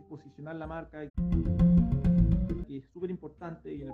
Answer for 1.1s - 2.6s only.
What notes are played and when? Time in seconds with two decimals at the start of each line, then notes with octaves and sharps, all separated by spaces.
1.18 F3
1.32 E2
1.45 F2
1.59 F3
1.77 A#3
1.92 C#3
2.04 F3
2.18 A1
2.32 F#3
2.49 F4